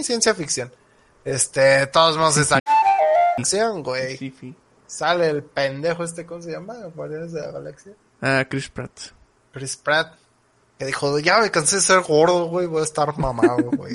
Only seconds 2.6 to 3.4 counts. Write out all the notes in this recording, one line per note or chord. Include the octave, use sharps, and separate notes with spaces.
A5
G5
D#5
F5